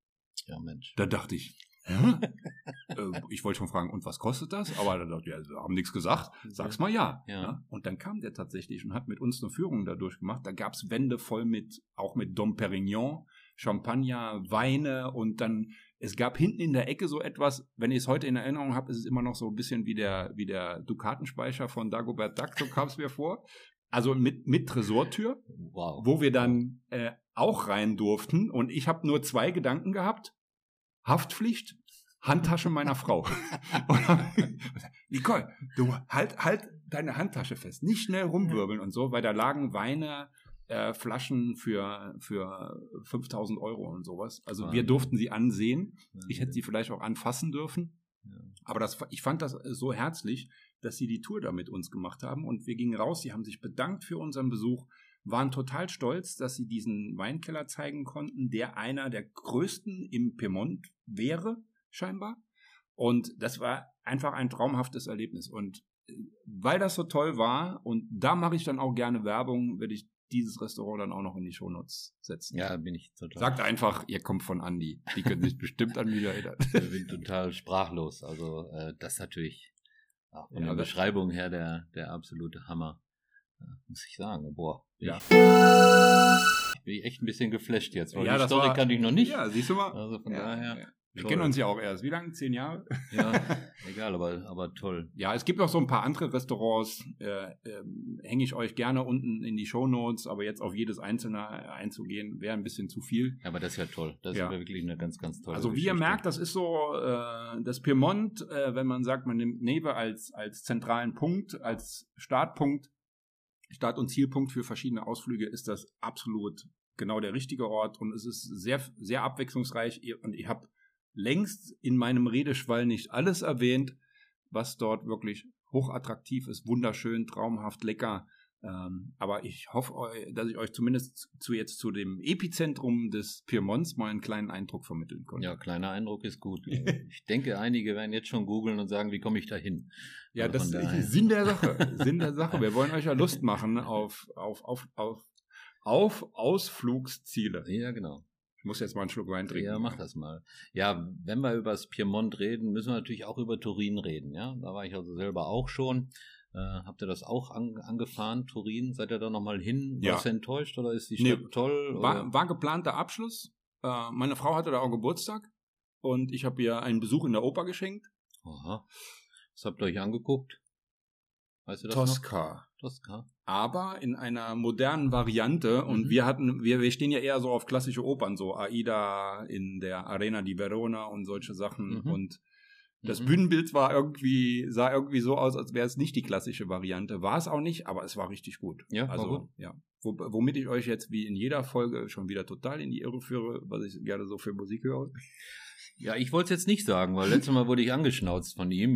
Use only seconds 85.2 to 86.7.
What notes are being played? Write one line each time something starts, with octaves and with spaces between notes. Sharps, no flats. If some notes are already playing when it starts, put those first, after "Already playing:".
F#3 B3 A4 E6 F#6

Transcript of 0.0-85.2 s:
Ja, Mensch. Da dachte ich, ja? äh, ich wollte schon fragen, und was kostet das? Aber da dachte ich, ja, haben nichts gesagt. Sag's mal ja. ja. ja. Und dann kam der tatsächlich und hat mit uns eine Führung dadurch gemacht. Da gab's Wände voll mit, auch mit Dom Perignon, Champagner, Weine und dann, es gab hinten in der Ecke so etwas, wenn ich es heute in Erinnerung habe, ist es immer noch so ein bisschen wie der, wie der Dukatenspeicher von Dagobert Duck, so kam es mir vor. Also mit, mit Tresortür, wow. wo wir dann äh, auch rein durften. Und ich habe nur zwei Gedanken gehabt. Haftpflicht, Handtasche meiner Frau. Nicole, du halt, halt deine Handtasche fest, nicht schnell rumwirbeln und so, weil da lagen Weine, äh, Flaschen für, für 5000 Euro und sowas. Also wir durften sie ansehen. Ich hätte sie vielleicht auch anfassen dürfen. Ja. Aber das, ich fand das so herzlich, dass sie die Tour da mit uns gemacht haben und wir gingen raus. Sie haben sich bedankt für unseren Besuch, waren total stolz, dass sie diesen Weinkeller zeigen konnten, der einer der größten im Piemont wäre, scheinbar. Und das war einfach ein traumhaftes Erlebnis. Und äh, weil das so toll war, und da mache ich dann auch gerne Werbung, würde ich dieses Restaurant dann auch noch in die Shownotes setzen. Ja, bin ich total. Sagt einfach, ihr kommt von Andi. Die können sich bestimmt an mich erinnern. Ich bin total sprachlos. Also äh, das ist natürlich auch von ja, der Beschreibung her der, der absolute Hammer. Ja, muss ich sagen. Boah, bin, ja.